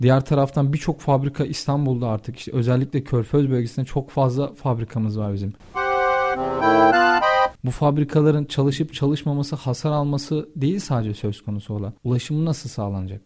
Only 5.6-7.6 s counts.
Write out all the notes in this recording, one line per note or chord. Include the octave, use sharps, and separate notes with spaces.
G4 C5 F#5
E2 C3 C4
A2 D#3 E4 G5
B3 F4 F5 A5 F#6
C5 D#5 G5 B5